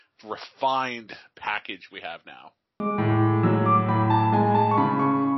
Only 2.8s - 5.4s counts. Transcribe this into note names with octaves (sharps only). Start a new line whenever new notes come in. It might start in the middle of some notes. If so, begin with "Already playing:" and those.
Already playing: G#3 D6
A2
F#3 E6
D6
A2 B5
A5
G#3 G#5
A5
C#6
C#3 B5
C#6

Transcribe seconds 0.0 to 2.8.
refined package we have now.